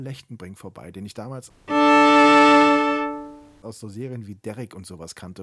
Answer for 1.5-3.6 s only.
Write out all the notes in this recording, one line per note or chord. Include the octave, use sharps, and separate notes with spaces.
D4 A4